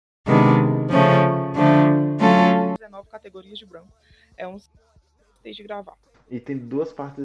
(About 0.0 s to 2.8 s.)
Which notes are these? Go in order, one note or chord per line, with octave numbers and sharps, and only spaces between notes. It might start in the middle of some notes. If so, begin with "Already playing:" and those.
C3 D#3 G#3 B3 D4
C#3 F3 A3 C#4
D3 F3 A3
F#3 A3 C#4 F4 A4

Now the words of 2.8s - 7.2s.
19 Categorias de Branco. É um de gravar. E tem duas partes